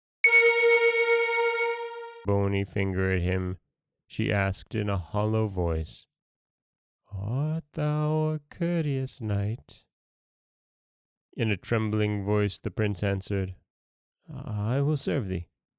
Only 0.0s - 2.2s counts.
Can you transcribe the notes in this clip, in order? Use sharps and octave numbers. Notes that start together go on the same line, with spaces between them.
A#4 C#7